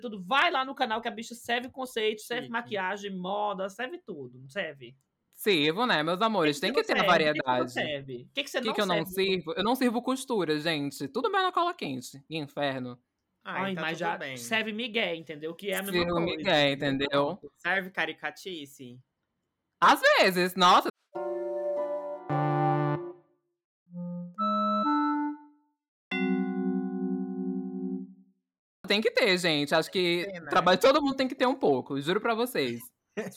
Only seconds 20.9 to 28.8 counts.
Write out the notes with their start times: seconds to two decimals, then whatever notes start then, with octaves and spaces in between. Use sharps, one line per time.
21.15 F#3 F4 D5
21.76 D4 B4 G#5
22.30 D3 F3 D4 C#5 G5
23.89 F3
24.38 G#3 E6
24.84 D4
26.11 F#3 G3 C4 F#4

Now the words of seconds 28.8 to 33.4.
tem que ter, gente. Acho que Tem, né? trabalho todo mundo tem que ter um pouco, juro pra vocês. Se